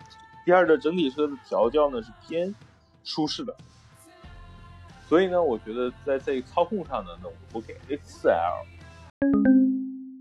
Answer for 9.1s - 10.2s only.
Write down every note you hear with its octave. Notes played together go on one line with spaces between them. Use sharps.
C#4
G#3
C4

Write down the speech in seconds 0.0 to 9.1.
第二呢，整体车的调教呢是偏舒适的。所以呢，我觉得在这操控上呢，那我给 X4L。